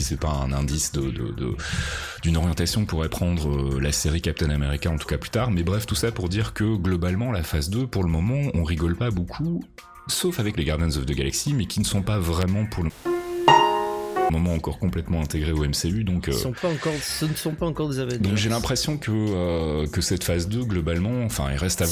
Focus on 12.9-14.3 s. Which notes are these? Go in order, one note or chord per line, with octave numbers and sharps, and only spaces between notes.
F4
G#3 A#5
F#4 C5